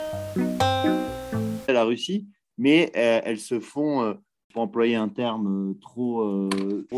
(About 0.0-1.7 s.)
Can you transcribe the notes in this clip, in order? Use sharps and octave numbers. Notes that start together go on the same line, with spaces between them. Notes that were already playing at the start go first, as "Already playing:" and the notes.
Already playing: D#4
G2
F#3 B3 D#4
G2 C4
F#3 B3 D#4
B1
A2 E3 A3